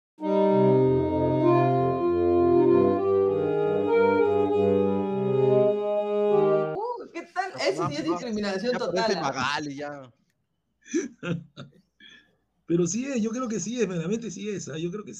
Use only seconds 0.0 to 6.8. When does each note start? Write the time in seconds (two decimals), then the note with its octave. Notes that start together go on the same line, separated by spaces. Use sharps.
0.21 G3 D#4
0.51 C3
0.81 F2
1.12 C3
1.43 C3 F4
1.73 F2
2.03 F2
2.35 C3
2.56 D#4
2.64 G2 F4
2.95 G2 G4
3.26 D#3 G#4
3.57 G2
3.86 G2 A#4
4.17 G2 G#4
4.48 G2 G#4
4.79 G3
5.09 C3
5.39 G#3
5.70 G#3
6.00 G#3
6.30 D#3 G4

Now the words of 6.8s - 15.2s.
Uh, ¿Qué tal? Eso sí es discriminación Ya total. ¿ah? Magali, ya. Pero sí es, yo creo que sí es, verdaderamente sí es, ¿ah? yo creo que sí.